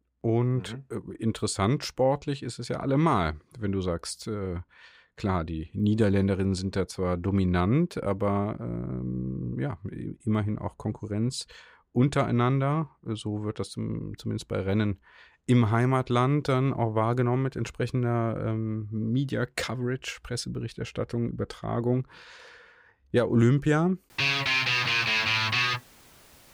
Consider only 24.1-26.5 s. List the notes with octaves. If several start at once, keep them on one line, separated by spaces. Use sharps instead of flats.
C#3
C3
B2
A#2
A2
A2
B2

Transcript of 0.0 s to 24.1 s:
Und mhm. äh, interessant sportlich ist es ja allemal, wenn du sagst, äh, klar, die Niederländerinnen sind da zwar dominant, aber ähm, ja, immerhin auch Konkurrenz untereinander. So wird das zum, zumindest bei Rennen im Heimatland dann auch wahrgenommen mit entsprechender ähm, Media Coverage, Presseberichterstattung, Übertragung. Ja, Olympia.